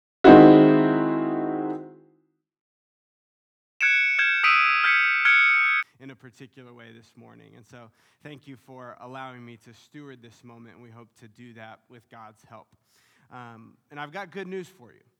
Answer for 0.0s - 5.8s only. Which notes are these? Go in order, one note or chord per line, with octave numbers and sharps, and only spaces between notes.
D#3 G#3 C4 D#4 E4 F#4
F#6 G#6 C#7 D7 E7
F6 G6 G#6 E7
D#6 E6 B6 D7 D#7
F6 G6 G#6 B6 C#7
F6 F#6 G#6 C#7 D7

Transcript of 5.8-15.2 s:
in a particular way this morning. And so, thank you for allowing me to steward this moment, and we hope to do that with God's help. Um, and I've got good news for you